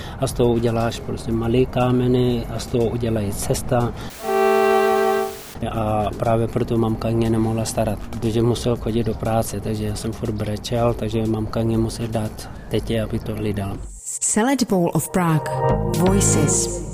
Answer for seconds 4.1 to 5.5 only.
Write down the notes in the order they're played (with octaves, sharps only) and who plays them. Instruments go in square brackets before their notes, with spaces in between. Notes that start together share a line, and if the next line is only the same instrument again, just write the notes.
[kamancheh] A3 G4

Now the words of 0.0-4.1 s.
a z toho uděláš prostě malé kámeny a z toho udělají cesta